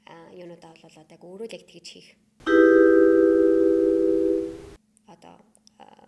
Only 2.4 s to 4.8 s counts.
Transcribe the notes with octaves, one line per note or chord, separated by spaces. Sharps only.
D#4 E4 G4 G#4 B4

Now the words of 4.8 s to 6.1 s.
одоо